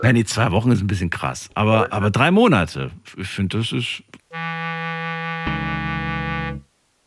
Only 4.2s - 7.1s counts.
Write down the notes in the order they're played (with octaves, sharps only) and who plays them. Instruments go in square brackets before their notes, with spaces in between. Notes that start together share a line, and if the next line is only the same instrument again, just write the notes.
[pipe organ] E3
[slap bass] C#2 D#3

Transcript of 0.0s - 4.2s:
Ja, nee, zwei Wochen ist ein bisschen krass. Aber, aber drei Monate, ich finde, das ist,